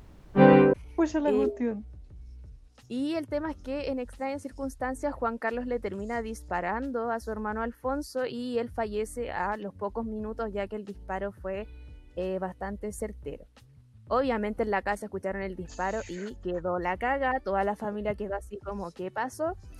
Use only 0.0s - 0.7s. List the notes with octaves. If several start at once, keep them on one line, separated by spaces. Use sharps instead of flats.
D3 G3 C4 G4 B4